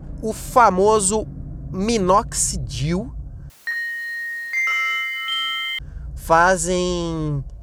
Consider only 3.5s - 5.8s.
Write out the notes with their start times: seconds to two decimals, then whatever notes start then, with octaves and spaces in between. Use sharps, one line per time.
3.67 A#6
4.53 C7
4.67 E6
5.28 G7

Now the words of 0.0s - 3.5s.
o famoso minoxidil.